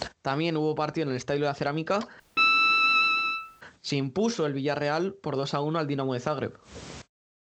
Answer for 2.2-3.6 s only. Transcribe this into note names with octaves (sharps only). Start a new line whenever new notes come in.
E6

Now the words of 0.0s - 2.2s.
También hubo partido en el Estadio de la Cerámica,